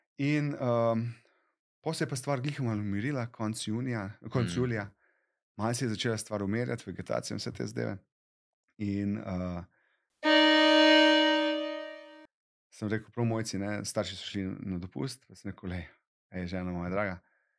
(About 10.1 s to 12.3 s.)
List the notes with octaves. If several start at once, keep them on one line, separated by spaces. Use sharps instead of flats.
D#4 D5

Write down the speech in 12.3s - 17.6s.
sem rekel, prav mojci, ne, starši so šli na dopust, pa sem rekel, le, je žena moja draga.